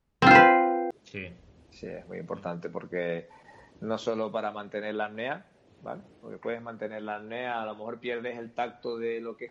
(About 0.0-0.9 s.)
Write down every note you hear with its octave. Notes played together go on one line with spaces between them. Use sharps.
C4 F4 B4 C5